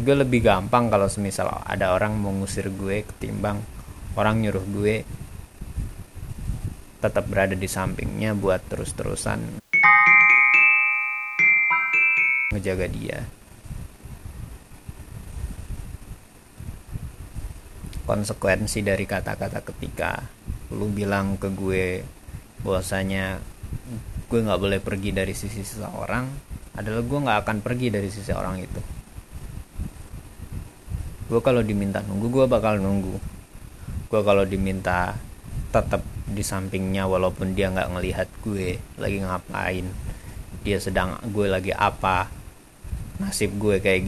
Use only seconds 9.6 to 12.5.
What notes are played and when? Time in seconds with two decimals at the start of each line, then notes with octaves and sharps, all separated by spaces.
9.73 C#7
9.83 G#5 C6 D#6 G6 A#6 C7
10.06 C7 D7
10.21 D7
10.30 C#7 D#7
10.54 D7 E7
11.39 C7 D7
11.70 B5 E6 G6
11.93 D7 E7
12.17 C#7 D#7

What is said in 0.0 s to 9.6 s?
gue lebih gampang kalau semisal ada orang mau ngusir gue ketimbang orang nyuruh gue tetap berada di sampingnya buat terus-terusan